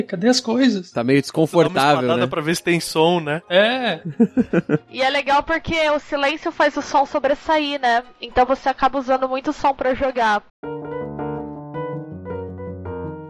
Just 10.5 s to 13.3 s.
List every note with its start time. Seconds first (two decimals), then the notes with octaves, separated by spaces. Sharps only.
10.63 D3 A#4
10.82 D3 A#4
10.91 B4
11.01 D2
11.19 D3 A#4
11.38 D3
11.56 D3
11.74 D#3 B4
11.93 D#3
12.11 F#2
12.25 B4
12.30 F#2 A#4
12.48 F#2
12.58 B4
12.67 F#2
12.85 F2 A#4
13.04 D#3